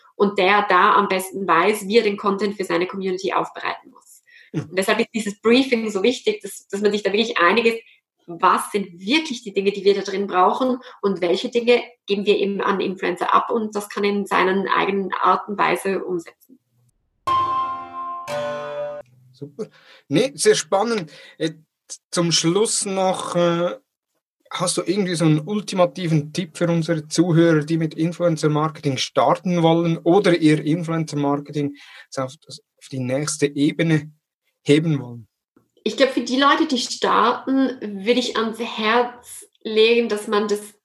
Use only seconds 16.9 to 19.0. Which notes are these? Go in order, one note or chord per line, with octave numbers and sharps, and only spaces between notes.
C4 F4 C6
D3 B3 B4